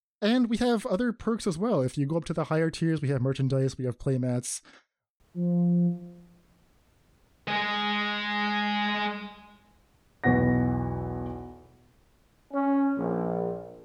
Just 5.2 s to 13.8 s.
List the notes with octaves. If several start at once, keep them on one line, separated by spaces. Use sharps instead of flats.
F3
G#3 D#5
B1 E2 B2 F#5 A#6
C#4
A#1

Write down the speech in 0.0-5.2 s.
and we have other perks as well. If you go up to the higher tiers, we have merchandise, we have playmats,